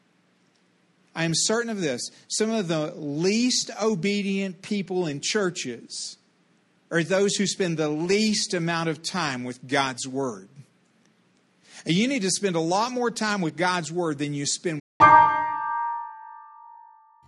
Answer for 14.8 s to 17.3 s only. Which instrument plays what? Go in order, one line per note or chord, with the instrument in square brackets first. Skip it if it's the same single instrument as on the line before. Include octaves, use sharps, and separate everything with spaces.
[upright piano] A5 A#5 D6 G6 C7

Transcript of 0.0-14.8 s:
I am certain of this. Some of the least obedient people in churches are those who spend the least amount of time with God's Word. And you need to spend a lot more time with God's Word than you spend